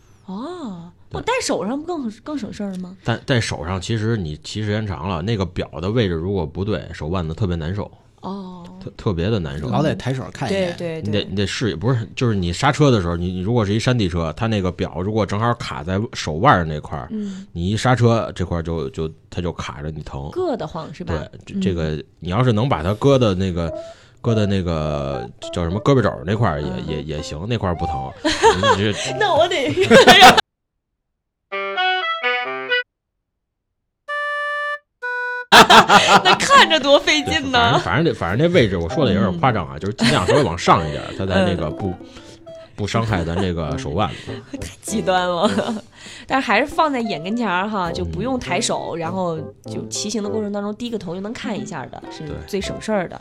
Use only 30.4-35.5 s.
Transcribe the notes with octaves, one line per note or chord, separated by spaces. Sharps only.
G3
F#4
E5
B3
C3
B4
D5
B4